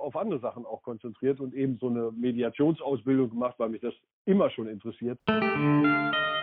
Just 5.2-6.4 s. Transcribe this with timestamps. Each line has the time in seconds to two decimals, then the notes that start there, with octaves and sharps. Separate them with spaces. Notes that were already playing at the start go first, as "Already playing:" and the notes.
5.28 A3
5.42 G4
5.56 D3
5.84 F5
6.13 D#5